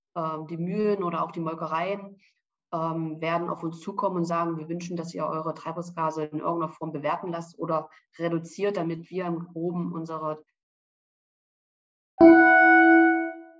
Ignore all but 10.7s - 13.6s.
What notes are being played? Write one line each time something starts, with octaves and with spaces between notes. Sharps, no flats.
E4 F#5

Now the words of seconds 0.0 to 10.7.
äh, die Mühlen oder auch die Molkereien ähm, werden auf uns zukommen und sagen, wir wünschen, dass ihr eure Treibhausgase in irgendeiner Form bewerten lasst oder reduziert, damit wir im Groben unsere